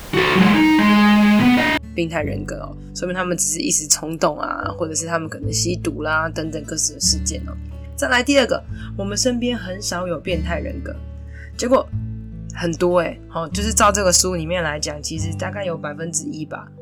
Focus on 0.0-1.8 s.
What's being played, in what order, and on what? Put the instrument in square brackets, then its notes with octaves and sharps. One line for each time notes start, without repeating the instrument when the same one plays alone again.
[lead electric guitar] F#4 A4
F#3 G#3
D#4
G#3
B3
D4 D#5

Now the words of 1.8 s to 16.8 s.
病态人格哦，说明他们只是一时冲动啊，或者是他们可能吸毒啦等等各式的事件哦。再来第二个，我们身边很少有变态人格，结果很多诶，好，就是照这个书里面来讲，其实大概有百分之一吧。